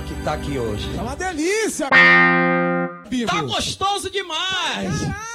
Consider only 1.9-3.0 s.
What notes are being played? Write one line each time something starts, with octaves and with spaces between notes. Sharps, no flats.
F3 C4